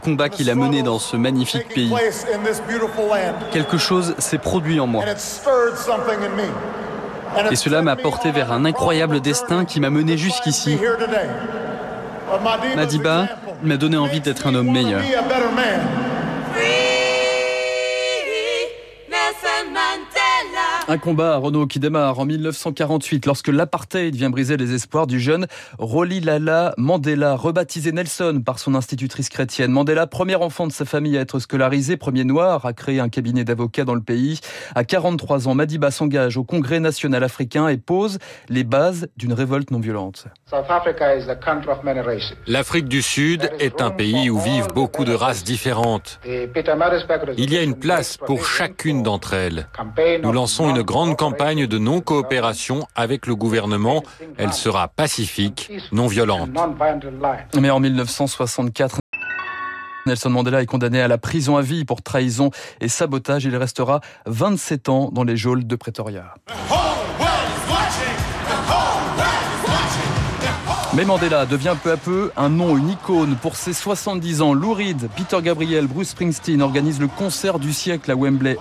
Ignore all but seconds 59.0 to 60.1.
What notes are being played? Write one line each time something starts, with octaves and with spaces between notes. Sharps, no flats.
E7
F#6
A#6
C#6
A6